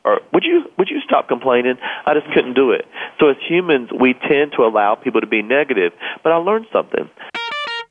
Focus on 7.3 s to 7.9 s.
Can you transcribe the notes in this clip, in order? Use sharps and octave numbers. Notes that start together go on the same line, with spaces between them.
A#4
D5
A#4